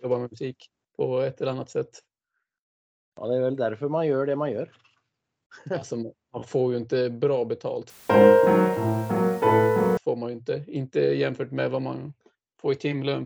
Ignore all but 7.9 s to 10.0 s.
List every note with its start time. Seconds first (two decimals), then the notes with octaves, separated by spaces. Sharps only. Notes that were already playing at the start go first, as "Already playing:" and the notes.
8.09 G#2 A#4 C5
8.43 D#3 F#3
8.76 A2
9.09 F#3 A#3
9.42 A2 A4 B4
9.76 F#3 A#3